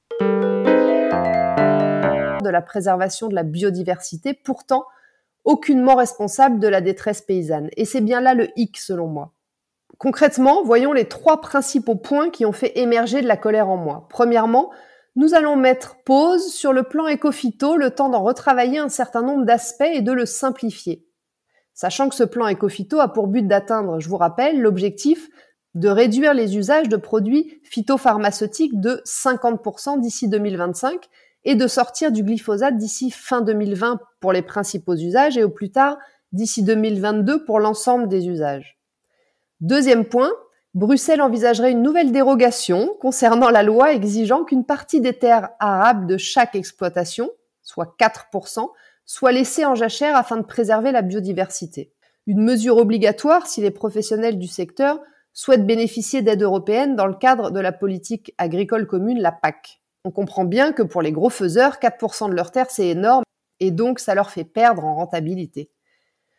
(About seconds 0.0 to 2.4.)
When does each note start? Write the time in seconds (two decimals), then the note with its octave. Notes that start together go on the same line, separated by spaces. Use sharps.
0.11 A#4
0.20 G3 A4
0.42 B4
0.65 C4 D#4 G#4 B4 C5
0.88 E5
1.11 F2 F5
1.25 E5
1.34 F5
1.57 D3 G3 E5
1.80 D#5
2.03 C#2 D5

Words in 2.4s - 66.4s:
de la préservation de la biodiversité, pourtant aucunement responsable de la détresse paysanne. Et c'est bien là le hic selon moi. Concrètement, voyons les trois principaux points qui ont fait émerger de la colère en moi. Premièrement, nous allons mettre pause sur le plan éco-phyto le temps d'en retravailler un certain nombre d'aspects et de le simplifier. Sachant que ce plan éco-phyto a pour but d'atteindre, je vous rappelle, l'objectif de réduire les usages de produits phytopharmaceutiques de 50% d'ici 2025 et de sortir du glyphosate d'ici fin 2020 pour les principaux usages et au plus tard d'ici 2022 pour l'ensemble des usages. Deuxième point, Bruxelles envisagerait une nouvelle dérogation concernant la loi exigeant qu'une partie des terres arables de chaque exploitation, soit 4%, soit laissée en jachère afin de préserver la biodiversité. Une mesure obligatoire si les professionnels du secteur souhaitent bénéficier d'aides européennes dans le cadre de la politique agricole commune, la PAC. On comprend bien que pour les gros faiseurs, 4% de leurs terres, c'est énorme, et donc ça leur fait perdre en rentabilité.